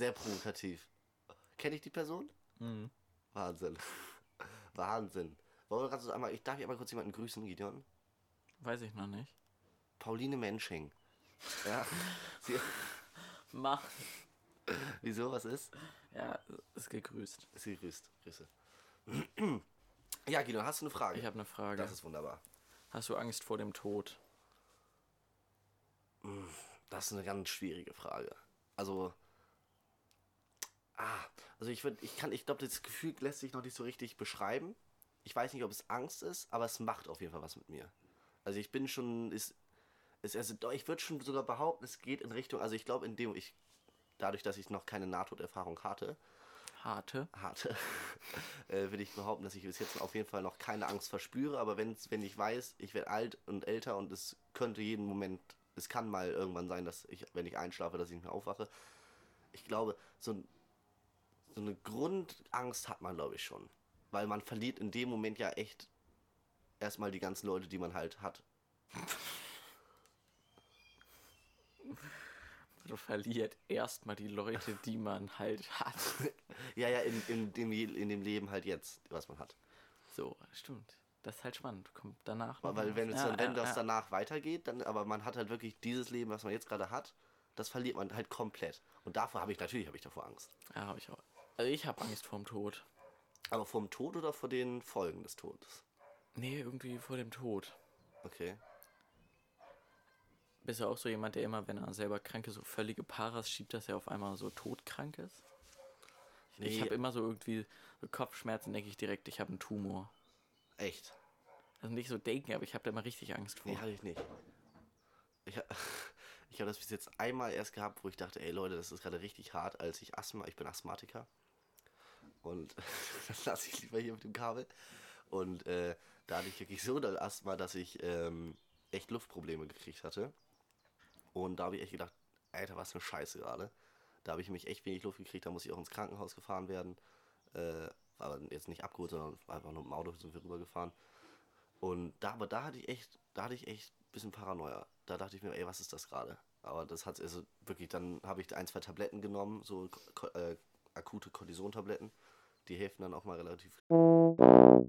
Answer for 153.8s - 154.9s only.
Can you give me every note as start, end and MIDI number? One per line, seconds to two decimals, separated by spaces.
153.91 154.28 52
154.40 154.77 35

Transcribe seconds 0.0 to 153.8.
sehr provokativ. Kenne ich die Person? Mhm. Wahnsinn. Wahnsinn. Wollen wir gerade so einmal. Ich darf ich einmal kurz jemanden grüßen, Gideon? Weiß ich noch nicht. Pauline Mensching. Ja. Sie, Mach. wieso? Was ist? Ja, ist gegrüßt. Sie grüßt. Grüße. Ja, Gideon, hast du eine Frage? Ich habe eine Frage. Das ist wunderbar. Hast du Angst vor dem Tod? Das ist eine ganz schwierige Frage. Also. Ah, also ich würde, ich kann, ich glaube, das Gefühl lässt sich noch nicht so richtig beschreiben. Ich weiß nicht, ob es Angst ist, aber es macht auf jeden Fall was mit mir. Also ich bin schon, ist, ist also ich würde schon sogar behaupten, es geht in Richtung, also ich glaube, in dem ich, dadurch, dass ich noch keine Nahtoderfahrung hatte, Harte? hatte, äh, würde ich behaupten, dass ich bis jetzt auf jeden Fall noch keine Angst verspüre. Aber wenn's, wenn ich weiß, ich werde alt und älter und es könnte jeden Moment, es kann mal irgendwann sein, dass ich, wenn ich einschlafe, dass ich nicht mehr aufwache. Ich glaube, so, ein- so eine Grundangst hat man, glaube ich, schon. Weil man verliert in dem Moment ja echt erstmal die ganzen Leute, die man halt hat. Du verliert erstmal die Leute, die man halt hat. Ja, ja, in, in, dem, in dem Leben halt jetzt, was man hat. So, stimmt. Das ist halt spannend. Kommt danach. Weil was. wenn, es Ja, dann, wenn ja, das ja. danach weitergeht, dann, aber man hat halt wirklich dieses Leben, was man jetzt gerade hat, das verliert man halt komplett. Und davor habe ich natürlich habe ich davor Angst. Ja, habe ich auch. Also ich habe Angst vorm Tod. Aber vom Tod oder vor den Folgen des Todes? Nee, irgendwie vor dem Tod. Okay. Bist du auch so jemand, der immer, wenn er selber krank ist, so völlige Paras schiebt, dass er auf einmal so todkrank ist? Ich Nee. habe immer so irgendwie so Kopfschmerzen, denke ich direkt, ich habe einen Tumor. Echt? Also nicht so denken, aber ich habe da immer richtig Angst vor. Nee, hatte ich nicht. Ich, ha- ich habe das bis jetzt einmal erst gehabt, wo ich dachte, ey Leute, das ist gerade richtig hart, als ich Asthma, ich bin Asthmatiker. Und das lasse ich lieber hier mit dem Kabel. Und äh, da hatte ich wirklich so doll Asthma, dass ich ähm, echt Luftprobleme gekriegt hatte. Und da habe ich echt gedacht, Alter, was für eine Scheiße gerade. Da habe ich mich echt wenig Luft gekriegt, da muss ich auch ins Krankenhaus gefahren werden. Äh, aber jetzt nicht abgeholt, sondern einfach nur im Auto sind wir rübergefahren. Und da, aber da hatte ich echt, da hatte ich echt ein bisschen Paranoia. Da dachte ich mir, ey, was ist das gerade? Aber das hat also wirklich, dann habe ich ein, zwei Tabletten genommen, so äh, akute Kortisontabletten. Die helfen dann auch mal relativ